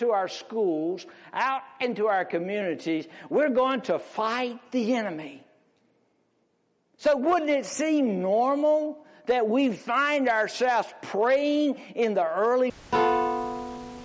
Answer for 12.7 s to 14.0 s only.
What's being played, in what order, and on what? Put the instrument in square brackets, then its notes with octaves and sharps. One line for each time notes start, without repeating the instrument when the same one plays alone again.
[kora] B3 F4 A4